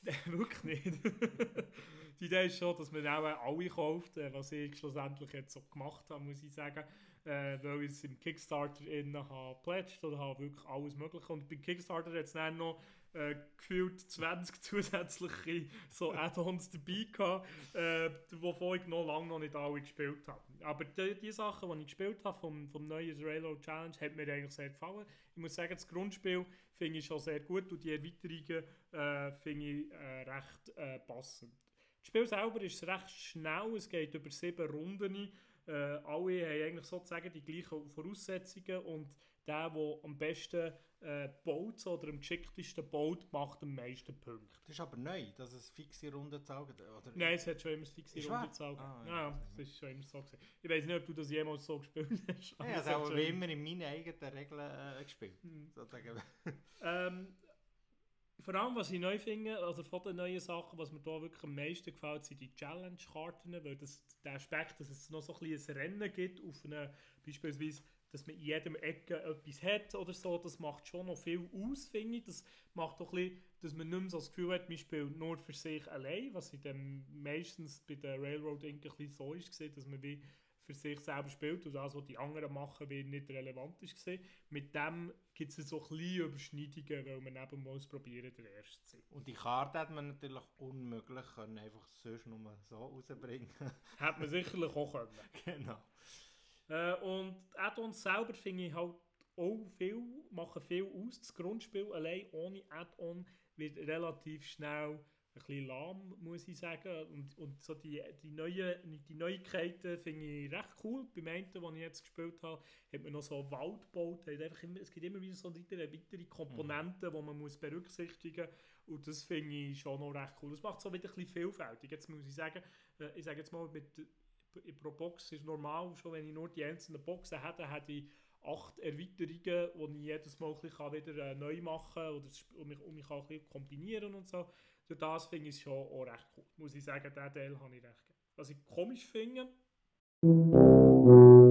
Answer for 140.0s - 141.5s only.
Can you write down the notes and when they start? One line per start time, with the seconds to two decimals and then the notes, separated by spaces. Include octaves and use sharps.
140.24 E3
140.53 C2
141.05 B2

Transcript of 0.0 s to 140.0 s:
wirklich nicht. die Idee ist schon, dass man auch alle kauft, äh, was ich schlussendlich jetzt so gemacht habe, muss ich sagen. Äh, weil ich es im Kickstarter innen habe pledged oder habe wirklich alles mögliche. Und beim Kickstarter hat es dann noch äh, gefühlt 20 zusätzliche so Add-ons dabei gehabt, äh, wovon ich noch lange noch nicht alle gespielt habe. Aber die, die Sachen, die ich gespielt habe vom, vom neuen Railroad Challenge, hat mir eigentlich sehr gefallen. Ich muss sagen, das Grundspiel finde ich schon sehr gut und die Erweiterungen äh, finde ich äh, recht äh, passend. Das Spiel selber ist recht schnell, es geht über sieben Runden. Äh, alle haben eigentlich sozusagen die gleichen Voraussetzungen und der, der am besten äh, baut oder am geschicktesten baut, macht am meisten Punkte. Das ist aber neu, dass es fixe Rundenzahl gibt? Nein, es hat schon immer fixe Rundenzahl ah, ja, ja, das ist schon immer so gewesen. Ich weiß nicht, ob du das jemals so gespielt hast. Ja, also aber wie immer in meinen eigenen Regeln äh, gespielt. Hm. ähm, vor allem, was ich neu finde, also von den neuen Sachen, was mir da wirklich am meisten gefällt, sind die Challenge-Karten, weil das, der Aspekt, dass es noch so ein, ein Rennen gibt, auf eine, beispielsweise dass man in jedem Ecke etwas hat oder so, das macht schon noch viel aus, finde ich. Das macht auch ein bisschen, dass man nicht mehr so das Gefühl hat, man spielt nur für sich allein, was in dem meistens bei der Railroad ein bisschen so ist, dass man wie für sich selber spielt und das, was die anderen machen, wie nicht relevant ist. Mit dem gibt es so kleine Überschneidungen, weil man eben mal probieren, der Erste zu sein. Und die Karte hat man natürlich unmöglich können, einfach sonst nur so rausbringen. Hat man sicherlich auch können. genau. Äh, und Add-ons selber finde ich halt auch viel, machen viel aus. Das Grundspiel allein ohne Add-on wird relativ schnell ein bisschen lahm, muss ich sagen. Und, und so die, die, neuen, die Neuigkeiten finde ich recht cool. Beim einen, den ich jetzt gespielt habe, hat man noch so Wald gebaut. Immer, es gibt immer wieder so weitere, weitere Komponenten, mhm. die man muss berücksichtigen muss. Und das finde ich schon noch recht cool. Das macht es so wieder ein bisschen vielfältig. Jetzt muss ich sagen, äh, ich sage jetzt mal, mit pro Box ist normal, schon wenn ich nur die einzelnen Boxen hätte, hätte ich acht Erweiterungen, die ich jedes Mal wieder äh, neu machen kann oder mich, und mich auch ein kombinieren und so. Durch das finde ich es schon auch recht cool. Muss ich sagen, diesen Teil habe ich recht gerne. Was ich komisch finde,